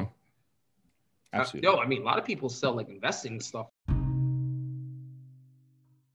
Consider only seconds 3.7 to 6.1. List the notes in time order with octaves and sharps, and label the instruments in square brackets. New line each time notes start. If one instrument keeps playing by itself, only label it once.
[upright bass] C3 D#4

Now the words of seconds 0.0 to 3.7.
Will. Absolutely. Uh, yo, I mean, a lot of people sell like investing stuff